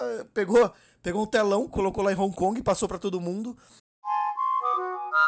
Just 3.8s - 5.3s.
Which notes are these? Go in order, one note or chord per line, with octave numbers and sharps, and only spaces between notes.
G#5 A5 C6
C6 C#6
B4 F#5 D6 D#6
F#4
G#5
D#5 B5 D#6 F6